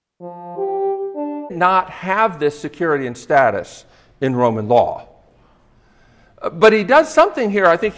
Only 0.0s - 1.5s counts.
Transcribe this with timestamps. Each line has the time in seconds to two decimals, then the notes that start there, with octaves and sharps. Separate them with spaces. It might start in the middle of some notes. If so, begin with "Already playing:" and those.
0.21 F3
0.57 G4
1.16 D4